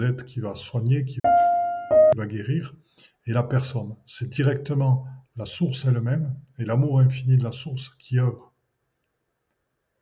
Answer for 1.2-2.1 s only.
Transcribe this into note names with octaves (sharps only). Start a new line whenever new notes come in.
F5
D#5